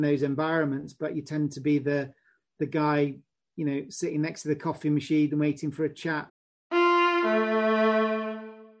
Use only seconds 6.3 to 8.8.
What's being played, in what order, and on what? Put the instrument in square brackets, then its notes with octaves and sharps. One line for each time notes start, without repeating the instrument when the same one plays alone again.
[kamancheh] F4
A3